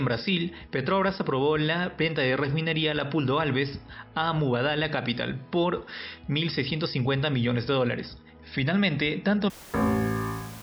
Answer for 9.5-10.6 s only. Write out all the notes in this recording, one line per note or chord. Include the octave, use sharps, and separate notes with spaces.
A1